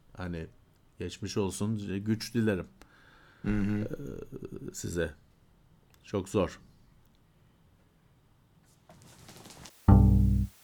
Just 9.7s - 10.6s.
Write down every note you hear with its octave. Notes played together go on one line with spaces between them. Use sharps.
B1 G2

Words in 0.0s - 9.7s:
Hani geçmiş olsun. Güç dilerim. Ee, size. Çok zor.